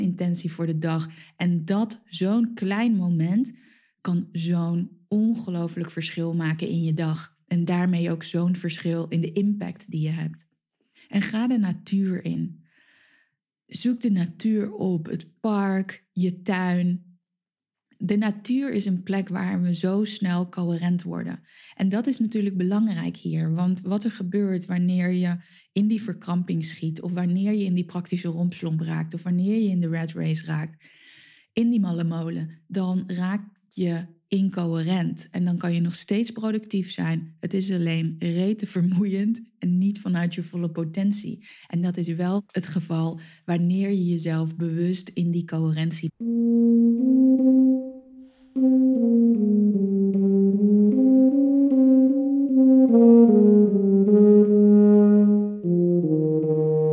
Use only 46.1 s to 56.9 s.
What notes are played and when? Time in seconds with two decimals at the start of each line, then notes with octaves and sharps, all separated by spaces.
46.21 A#3
46.99 C4
47.39 C4
48.56 C4
48.96 A#3
49.35 G#3
49.74 G3
50.14 G3
50.53 G#3
50.92 C4
51.32 C#4
51.71 C4
52.10 C#4
52.49 C4
52.88 A#3
53.28 G#3
53.67 G3
54.06 G#3
54.46 G#3
55.64 F3
56.03 D#3
56.43 D#3